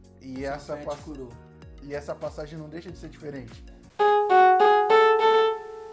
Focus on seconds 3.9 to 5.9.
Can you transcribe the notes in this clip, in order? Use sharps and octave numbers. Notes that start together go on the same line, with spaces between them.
G#4
F#4
G#4
A4
A4